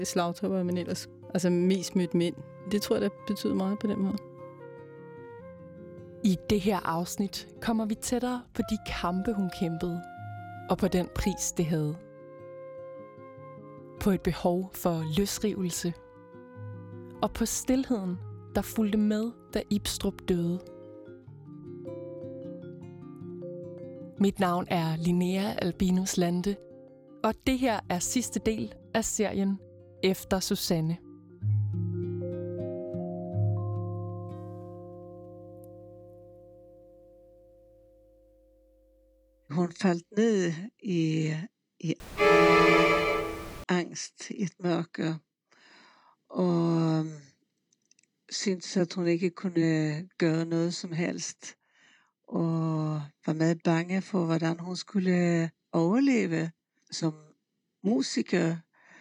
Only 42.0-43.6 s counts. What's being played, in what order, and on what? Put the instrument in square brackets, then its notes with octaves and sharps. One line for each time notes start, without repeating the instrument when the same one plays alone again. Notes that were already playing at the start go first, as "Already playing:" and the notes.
[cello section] E3 F3 E4 G#4 A4 D5